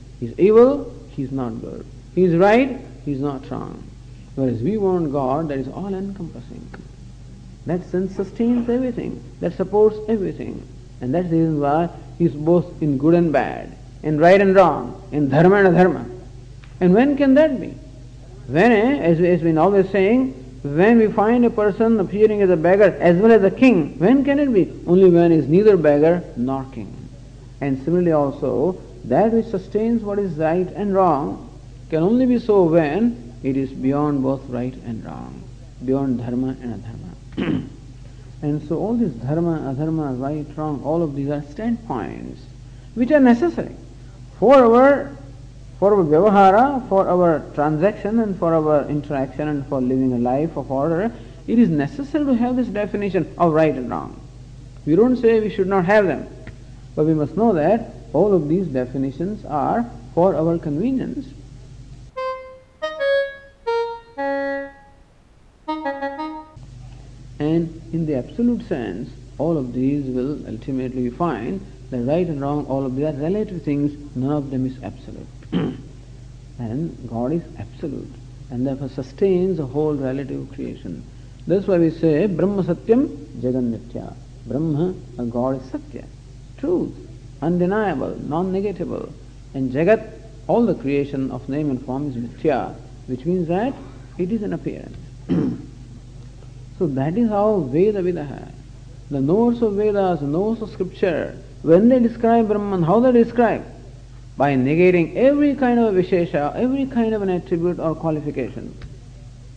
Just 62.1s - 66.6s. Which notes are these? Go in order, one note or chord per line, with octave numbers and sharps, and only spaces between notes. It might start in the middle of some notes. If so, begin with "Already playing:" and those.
C5
D#5
C#5
A#4
C#4
D#4
C#4
C#4
D#4